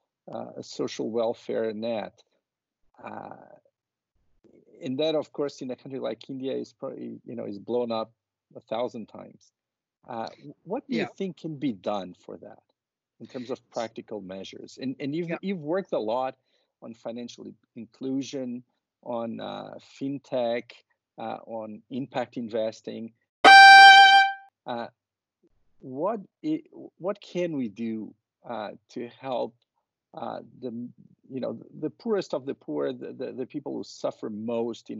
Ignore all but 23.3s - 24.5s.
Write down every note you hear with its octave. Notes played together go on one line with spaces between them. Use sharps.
G5